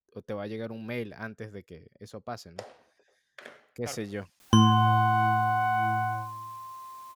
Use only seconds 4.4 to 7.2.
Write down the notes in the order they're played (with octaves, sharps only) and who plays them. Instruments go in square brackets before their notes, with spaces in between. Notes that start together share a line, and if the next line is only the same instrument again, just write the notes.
[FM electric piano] A2 [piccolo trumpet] F#5 [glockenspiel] C6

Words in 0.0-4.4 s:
o te va a llegar un mail antes de que eso pase, ¿no? Qué Claro. sé yo.